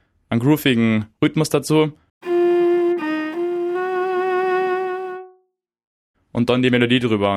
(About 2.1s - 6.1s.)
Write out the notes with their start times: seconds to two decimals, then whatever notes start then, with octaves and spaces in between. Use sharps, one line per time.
2.24 F4
3.00 D#4
3.37 F4
3.75 F#4